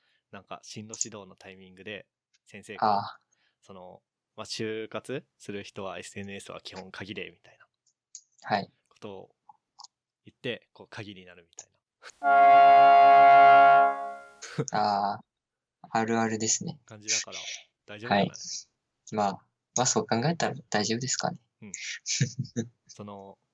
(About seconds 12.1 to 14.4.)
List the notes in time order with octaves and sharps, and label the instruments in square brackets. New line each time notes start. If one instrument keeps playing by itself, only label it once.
[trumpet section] G#3 C#4 F5